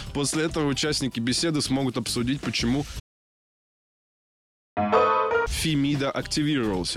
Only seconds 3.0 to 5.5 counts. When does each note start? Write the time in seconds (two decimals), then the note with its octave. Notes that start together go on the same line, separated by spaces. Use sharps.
4.77 G#2
4.92 A4 B4 C5 C#6 D#6
5.31 A#4 F6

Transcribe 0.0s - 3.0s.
После этого участники беседы смогут обсудить, почему